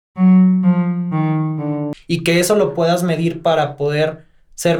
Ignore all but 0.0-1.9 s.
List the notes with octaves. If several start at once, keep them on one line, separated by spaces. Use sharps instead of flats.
F#3
F3
D#3
D3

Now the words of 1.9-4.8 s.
y que eso lo puedas medir para poder ser